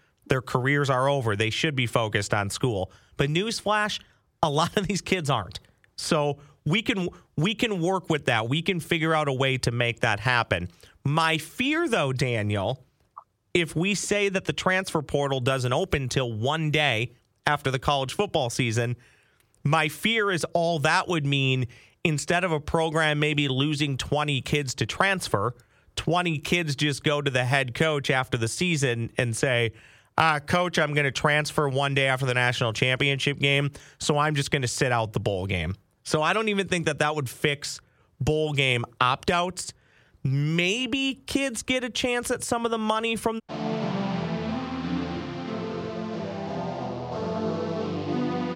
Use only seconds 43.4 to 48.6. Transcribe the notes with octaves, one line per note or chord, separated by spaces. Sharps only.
E2 D3 F3 A3
E2 C3 F3 G3
F2 E3 A3
E2 B2 C4
E2 D3 F3
A2 F3 C4
E2 C3 F3 A3
A2 F3
G2 E3 G3
E2 C3 F3
E2 B2
G2 F3 A3
G2 E3
G2 D3 F3
G2 F3 B3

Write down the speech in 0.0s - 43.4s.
their careers are over. They should be focused on school. But newsflash, a lot of these kids aren't. So we can we can work with that. We can figure out a way to make that happen. My fear though, Daniel, if we say that the transfer portal doesn't open till one day after the college football season, my fear is all that would mean instead of a program maybe losing 20 kids to transfer, 20 kids just go to the head coach after the season and say, uh, coach, I'm going to transfer one day after the national championship game, so I'm just going to sit out the bowl game. So I don't even think that that would fix bowl game opt outs. Maybe kids get a chance at some of the money from